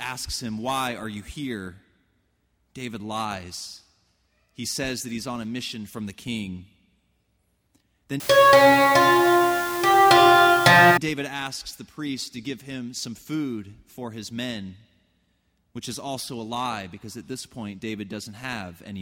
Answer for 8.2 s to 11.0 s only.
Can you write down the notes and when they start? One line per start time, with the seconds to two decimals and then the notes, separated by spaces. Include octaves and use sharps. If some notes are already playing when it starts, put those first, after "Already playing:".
8.29 C#5
8.53 C#4
8.95 F4
9.83 G4
10.11 F4
10.66 F3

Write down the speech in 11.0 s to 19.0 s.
David asks the priest to give him some food for his men, which is also a lie because at this point David doesn't have any